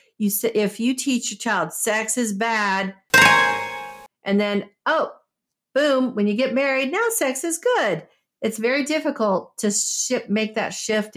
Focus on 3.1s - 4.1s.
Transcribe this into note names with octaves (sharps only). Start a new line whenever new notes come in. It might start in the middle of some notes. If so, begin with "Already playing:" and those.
C5 C#5 G#5 A#5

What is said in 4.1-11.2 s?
and then oh, boom, when you get married, now sex is good. It's very difficult to ship, make that shift.